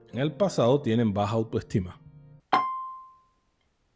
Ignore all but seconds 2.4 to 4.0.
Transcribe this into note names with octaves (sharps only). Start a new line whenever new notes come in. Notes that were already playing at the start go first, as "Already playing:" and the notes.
C6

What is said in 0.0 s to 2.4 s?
en el pasado tienen baja autoestima.